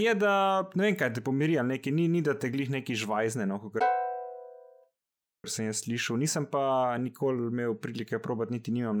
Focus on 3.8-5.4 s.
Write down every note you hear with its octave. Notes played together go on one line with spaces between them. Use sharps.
B4 C5 E5 F#5